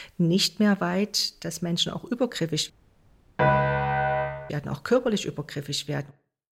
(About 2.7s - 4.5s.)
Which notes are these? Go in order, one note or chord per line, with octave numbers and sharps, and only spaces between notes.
C#2 B4